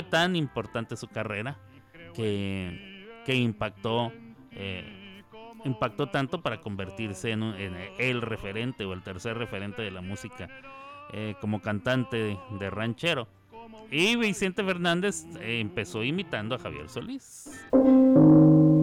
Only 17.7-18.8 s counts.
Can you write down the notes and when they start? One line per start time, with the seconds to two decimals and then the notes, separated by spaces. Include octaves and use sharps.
17.73 C4 C5
18.15 D#3 C#5